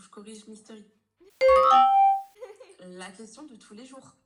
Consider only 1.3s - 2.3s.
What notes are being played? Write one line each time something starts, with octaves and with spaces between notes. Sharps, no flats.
C5
C#6
D#6
E6
G5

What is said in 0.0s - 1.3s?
je corrige Mystery?